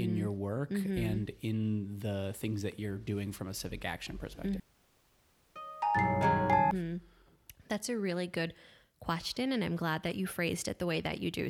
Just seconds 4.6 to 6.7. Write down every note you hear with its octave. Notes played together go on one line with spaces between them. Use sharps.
D#5
G#5 A#5
F#1 B1 G2 A6 C7
D#2 D#3 F#3 C#4 G#4
C#2 G#5 A5 C7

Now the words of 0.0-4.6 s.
in your work mm-hmm. and in the things that you're doing from a civic action perspective?